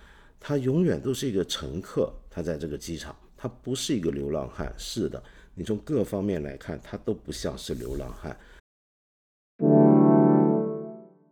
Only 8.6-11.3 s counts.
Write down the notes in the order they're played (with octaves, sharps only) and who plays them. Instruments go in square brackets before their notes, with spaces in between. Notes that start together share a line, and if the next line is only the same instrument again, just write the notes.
[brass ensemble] D3 E3 F#3 G3 A3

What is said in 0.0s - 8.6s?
他永远都是一个乘客，他在这个机场，他不是一个流浪汉。是的，你从各方面来看，他都不像是流浪汉，